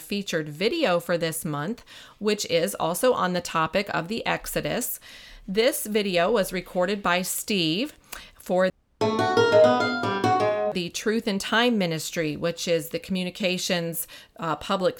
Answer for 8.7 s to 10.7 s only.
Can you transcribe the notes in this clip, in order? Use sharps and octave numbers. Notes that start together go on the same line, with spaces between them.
A3
F#4
A#4
G#3
B3
F5
G3
F#4
G#3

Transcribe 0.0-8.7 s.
featured video for this month, which is also on the topic of the Exodus. This video was recorded by Steve for